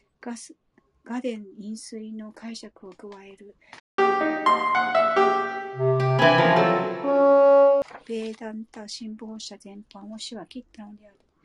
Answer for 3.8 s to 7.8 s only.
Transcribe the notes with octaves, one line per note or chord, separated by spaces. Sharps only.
G4
D#4
C6
F#5
E5
G4
C3
G4
E3 C4 D4 G#5 B5
F3 C#4 F4 A#4
F#3 A4
C#4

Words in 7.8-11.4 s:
ベーダンタ信奉者全般を主は切ったのである。